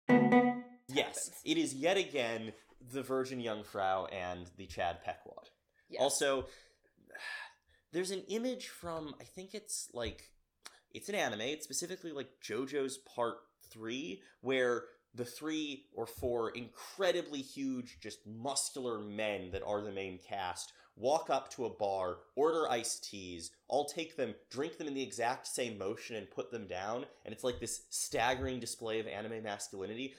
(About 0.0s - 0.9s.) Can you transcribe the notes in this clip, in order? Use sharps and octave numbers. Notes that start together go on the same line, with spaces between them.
D2 B3
B3